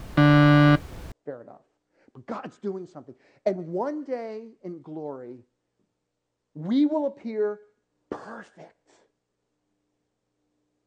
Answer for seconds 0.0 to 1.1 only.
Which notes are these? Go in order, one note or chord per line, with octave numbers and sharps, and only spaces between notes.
D3